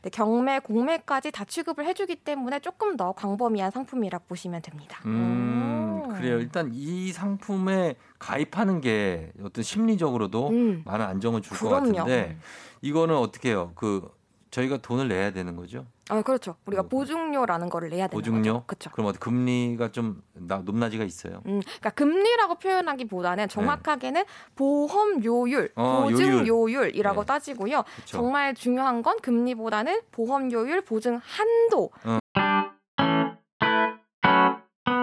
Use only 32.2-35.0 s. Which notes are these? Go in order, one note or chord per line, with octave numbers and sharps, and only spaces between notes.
G3 D4 G4
E3 A3 C#4
A3 E4 B4
F#3 A3 C#4 F#4 B4
B3